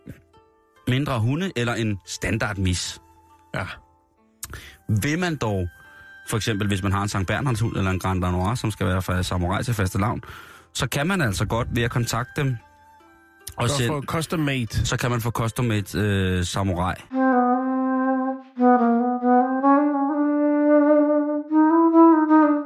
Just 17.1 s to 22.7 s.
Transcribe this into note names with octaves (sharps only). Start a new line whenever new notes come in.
C4
B3
C4
B3
A#3
B3
B3
C4
C#4
D4
C#4
D#4
D4
D#4
E4
E4
D#4
D#4
D4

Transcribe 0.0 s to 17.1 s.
mindre hunde eller en standard mis. Ja. Vil man dog, for eksempel hvis man har en Sankt Bernhards hund eller en Grand Danois, som skal være fra samurai til faste lavn, så kan man altså godt ved at kontakte dem, og selv, for custom made. så kan man få custom made øh, samurai.